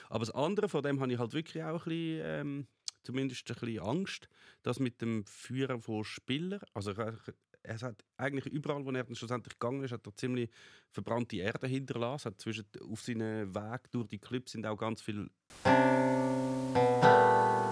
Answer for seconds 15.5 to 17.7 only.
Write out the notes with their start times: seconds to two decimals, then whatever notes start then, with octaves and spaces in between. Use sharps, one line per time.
15.65 C3 C#4 D4
16.75 B2
17.02 A#2 G3 A3 B3